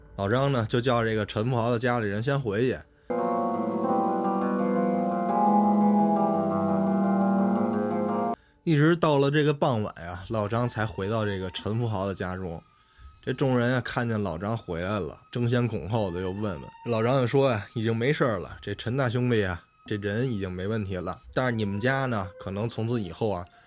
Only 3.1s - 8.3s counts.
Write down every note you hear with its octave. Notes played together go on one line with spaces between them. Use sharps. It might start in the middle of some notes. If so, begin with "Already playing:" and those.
Already playing: A#2 F3 B3
F#3
A2
A2
F#3
C4
G3 B3
B2
G3
B2
F3
F3
A#2
A#2
G3 G#3
E3
G#2
E3
E3
G3
G2
G2
A#2
A#2
A#2
A#2
G#2
G#2
G#2
F3
A#2 A#3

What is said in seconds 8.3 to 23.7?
一直到了这个傍晚呀，老张才回到这个陈富豪的家中。这众人啊看见老张回来了，争先恐后的又问问。老张就说呀，已经没事儿了，这陈大兄弟啊，这人已经没问题了。但是你们家呢，可能从此以后啊，